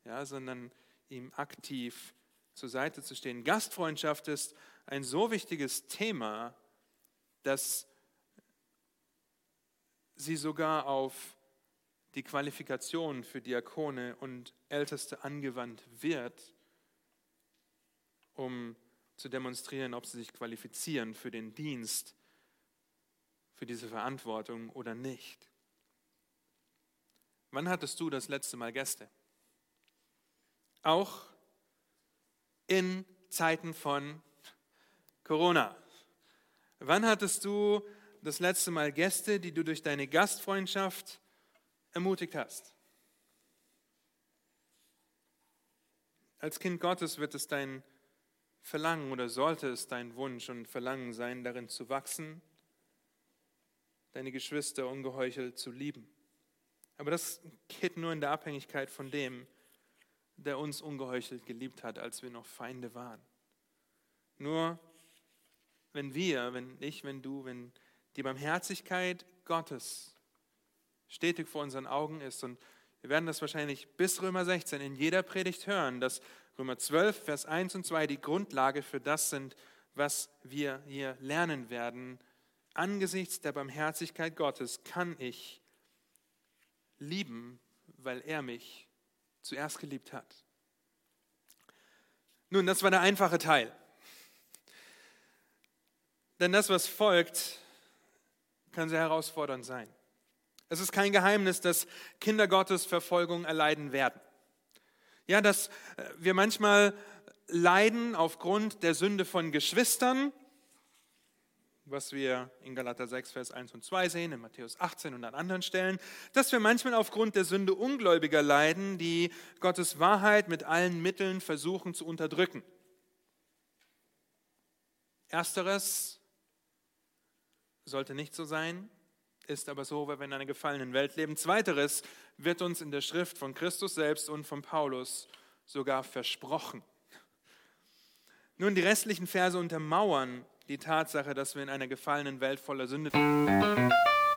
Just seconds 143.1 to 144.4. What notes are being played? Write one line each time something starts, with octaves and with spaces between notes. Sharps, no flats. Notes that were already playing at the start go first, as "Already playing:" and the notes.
D3
G2
G#3
B2
F5
D5